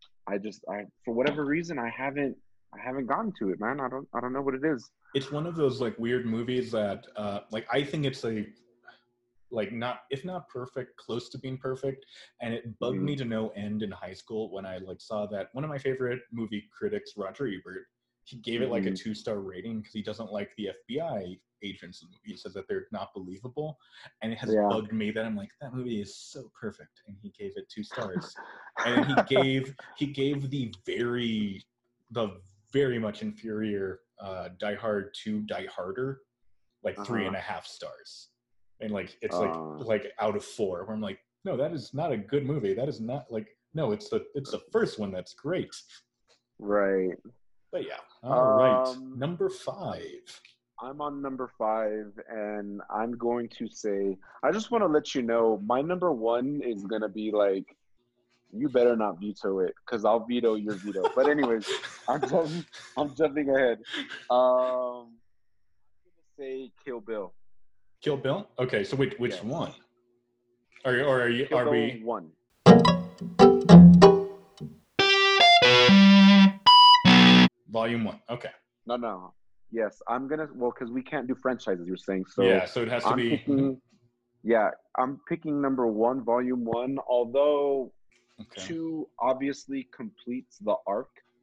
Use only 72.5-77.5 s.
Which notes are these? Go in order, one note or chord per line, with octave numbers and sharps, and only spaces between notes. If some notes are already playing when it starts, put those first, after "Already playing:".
B2 D3 F#3 G#3 A#3
C#5 B5
B3 G4 A4
E2 F3 G#3
D#4 G4 G#4 B4 C#6
G4
F5
F#4 B4
G3
B5
F#3 B3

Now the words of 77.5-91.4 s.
volume one okay No, no. Yes, I'm gonna. Well, cause we can't do franchises. You're saying so. yeah so it has to I'm be picking. Yeah, I'm picking number one, volume one. Although okay two obviously completes the arc.